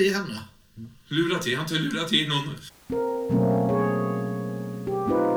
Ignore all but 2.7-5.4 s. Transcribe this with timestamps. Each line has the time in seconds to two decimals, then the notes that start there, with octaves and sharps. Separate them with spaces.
2.90 C4 A#4
3.29 B2 F#3 A3 A#3 C4 C#4
3.69 G#4 C#5
4.87 G4
5.07 A3 C4 D#4 F4 B4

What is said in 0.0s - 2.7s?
i henne? Lurat i? Han har inte lurat i någon...